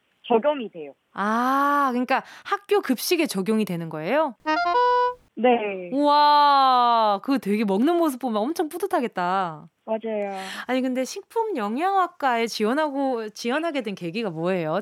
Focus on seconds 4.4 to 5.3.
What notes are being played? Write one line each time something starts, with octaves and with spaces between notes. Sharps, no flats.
D#4
F5
F4
B4